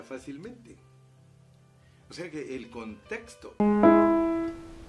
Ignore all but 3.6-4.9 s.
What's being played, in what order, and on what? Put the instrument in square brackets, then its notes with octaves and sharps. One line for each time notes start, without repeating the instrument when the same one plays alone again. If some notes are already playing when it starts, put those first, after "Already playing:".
Already playing: [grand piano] G#3
E4